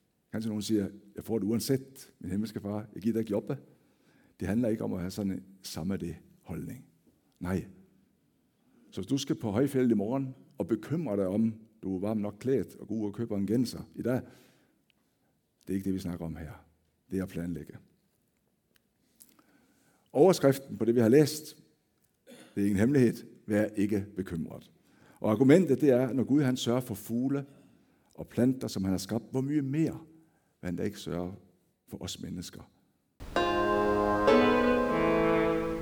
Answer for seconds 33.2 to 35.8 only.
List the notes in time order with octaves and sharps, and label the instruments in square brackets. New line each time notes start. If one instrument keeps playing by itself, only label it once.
[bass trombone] G#2 [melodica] G#3 C5 [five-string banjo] F4
[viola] B3 B4 [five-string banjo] A4 C#5
[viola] E3 [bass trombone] A3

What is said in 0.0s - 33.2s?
Kanskje nogen siger, jeg får det uanset, min himmelske far, jeg gider ikke jobbe. Det handler ikke om at have sådan en samme det holdning. Nej. Så hvis du skal på højfjellet i morgen og bekymre dig om, du er varm nok klædt og går ud og køber en genser i dag, det er ikke det, vi snakker om her. Det er at planlægge. Overskriften på det, vi har læst, det er ingen hemmelighed, vær ikke bekymret. Og argumentet det er, når Gud han sørger for fugle og planter, som han har skabt, hvor mye mere vil han da ikke sørge for os mennesker,